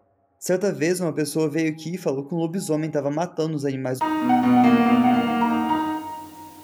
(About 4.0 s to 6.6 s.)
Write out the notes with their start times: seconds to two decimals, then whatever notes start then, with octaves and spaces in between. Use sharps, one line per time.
4.01 D#4 A#5
4.22 B2
4.29 F#5
4.43 B2
4.56 F#5
4.64 A#3
4.86 B2 F5
5.04 A#3 F#5
5.14 F5
5.27 A#3
5.41 A#5
5.49 D#4
5.69 D#4 A#5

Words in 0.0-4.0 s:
Certa vez, uma pessoa veio aqui e falou que um lobisomem estava matando os animais